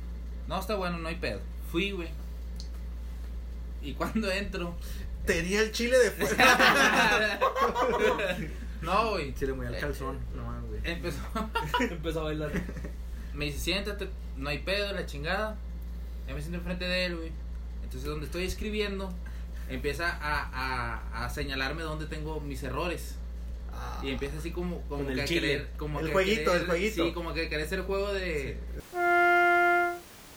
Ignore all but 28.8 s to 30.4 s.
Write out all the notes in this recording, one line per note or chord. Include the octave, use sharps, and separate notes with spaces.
F4